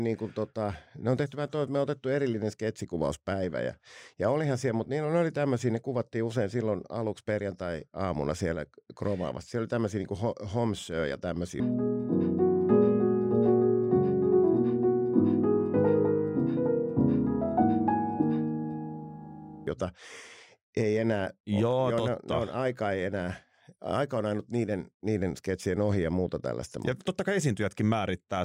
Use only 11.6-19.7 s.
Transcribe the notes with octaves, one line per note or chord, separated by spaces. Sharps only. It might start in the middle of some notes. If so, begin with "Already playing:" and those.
Already playing: B2 G#3 B3 D#5
G#4
F#2 E3 B3
F#4
A#2 G#3 B3 G#4
F#4
A#2 A#3 G#4
F#4
G#4
F#2 C#3 G#3 F#4
G#4
F#4
E4
B2 A#3 F#4
F#4
G#2 E3 B3
G#4
G#2 D#3 G#3 B4
A#4
G#4
A#4
C#3 E3 B3
B4
A#4
E2 C#3 G#3 B3
G#4
E5
G#2 E3 A#3 F#5
G#5
D#3 A#3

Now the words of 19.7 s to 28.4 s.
jota ei enää, Joo, ne, totta. ne on, aika ei enää, aika on ainut niiden, niiden sketsien ohi ja muuta tällaista. Ja Mutta, totta kai esiintyjätkin määrittää